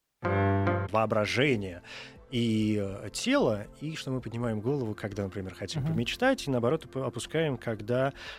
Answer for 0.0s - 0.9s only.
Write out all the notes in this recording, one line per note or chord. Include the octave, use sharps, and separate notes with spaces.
G2 F3
F3